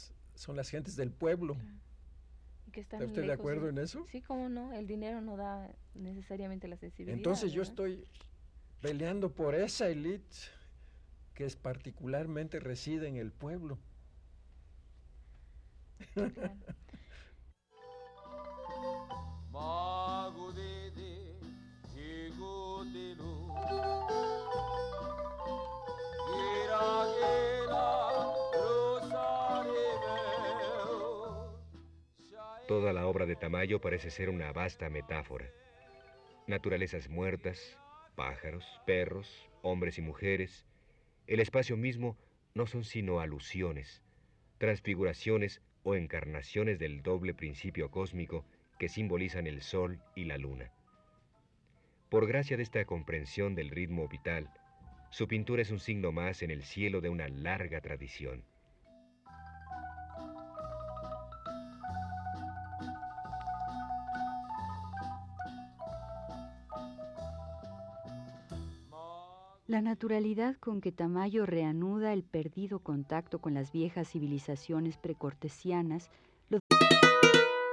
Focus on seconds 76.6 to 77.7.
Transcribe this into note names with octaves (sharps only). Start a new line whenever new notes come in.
D#5
E5
D#5
B4
A#4
B4